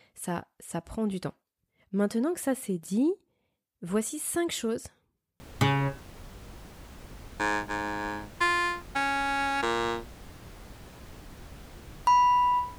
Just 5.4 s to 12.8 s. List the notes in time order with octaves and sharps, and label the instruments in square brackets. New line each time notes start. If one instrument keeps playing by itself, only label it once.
[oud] C#3
[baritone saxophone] G#2
G#2
F4
C#4
A#2
[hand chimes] B5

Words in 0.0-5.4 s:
Ça, ça prend du temps. Maintenant que ça c'est dit, voici cinq choses.